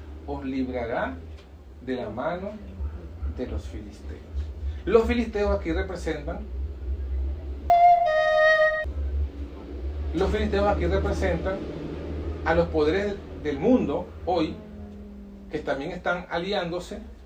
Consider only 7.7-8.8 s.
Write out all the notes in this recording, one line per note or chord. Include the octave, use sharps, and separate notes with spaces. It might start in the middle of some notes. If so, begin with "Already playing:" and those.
Already playing: F5
D#5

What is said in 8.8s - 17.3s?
los filisteos aquí representan a los poderes del mundo hoy, que también están aliándose